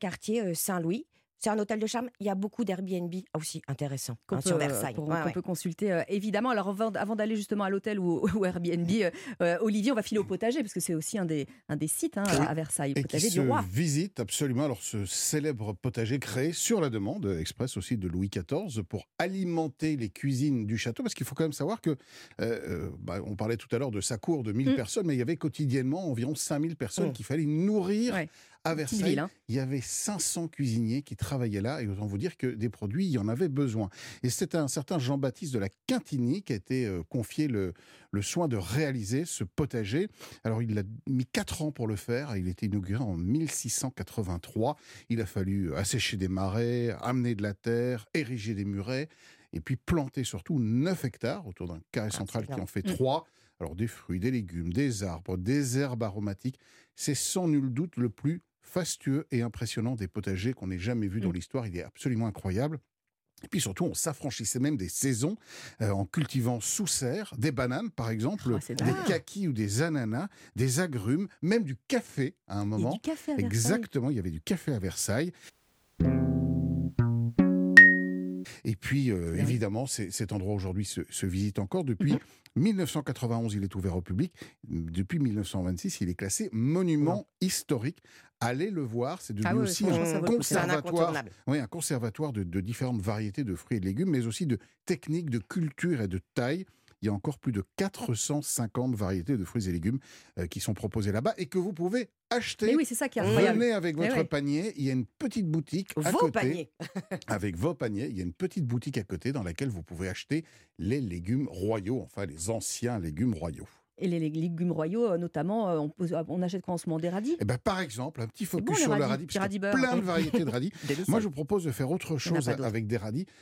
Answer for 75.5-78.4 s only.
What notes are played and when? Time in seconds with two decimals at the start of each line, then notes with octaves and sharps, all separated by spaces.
76.00 E2 C3
76.99 A#2
77.39 F#3 C#4
77.77 A#6